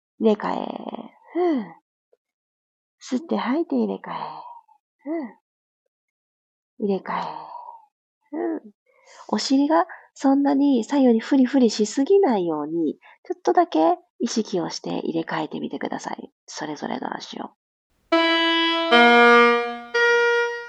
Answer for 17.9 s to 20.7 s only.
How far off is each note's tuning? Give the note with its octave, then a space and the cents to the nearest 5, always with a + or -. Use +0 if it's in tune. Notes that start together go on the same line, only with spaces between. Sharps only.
E4 +10
A#3 +35
A#4 +30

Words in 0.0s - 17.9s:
入れ替え。ふう。吸って吐いて入れ替え。ふう。入れ替え。ふう。お尻がそんなに左右にフリフリしすぎないように、ちょっとだけ意識をして入れ替えてみてください。それぞれの足を。